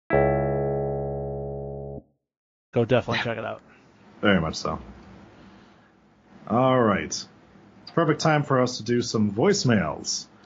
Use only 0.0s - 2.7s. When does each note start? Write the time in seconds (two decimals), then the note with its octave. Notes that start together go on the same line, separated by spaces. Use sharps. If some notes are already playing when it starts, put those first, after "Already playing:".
0.10 C#2 E4